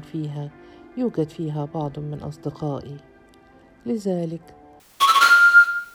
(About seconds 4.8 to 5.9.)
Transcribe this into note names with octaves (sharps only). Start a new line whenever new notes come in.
C#6
E6
C#6
F6